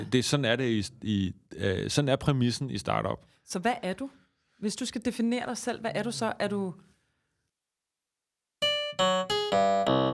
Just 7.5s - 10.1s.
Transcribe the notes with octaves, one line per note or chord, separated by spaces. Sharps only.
D5
F#3
G#4
G2
C2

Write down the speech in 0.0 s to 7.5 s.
det, det, sådan er det i, i øh, sådan er præmissen i startup. Så hvad er du? Hvis du skal definere dig selv, hvad er du så? Er du